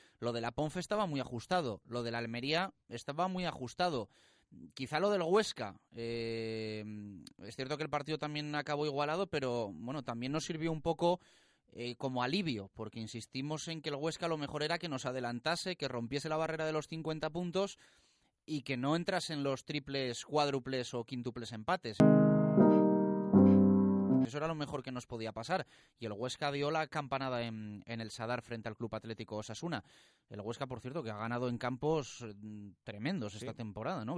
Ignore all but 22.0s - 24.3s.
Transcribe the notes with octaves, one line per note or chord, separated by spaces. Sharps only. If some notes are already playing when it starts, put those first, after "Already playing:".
Already playing: C3 D#3 G#3
G3 A#3 D#4
G2 G3 C4
C3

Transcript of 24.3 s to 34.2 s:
Eso era lo mejor que nos podía pasar. Y el Huesca dio la campanada en, en el Sadar frente al Club Atlético Osasuna. El Huesca, por cierto, que ha ganado en campos mm, tremendos esta temporada, ¿no?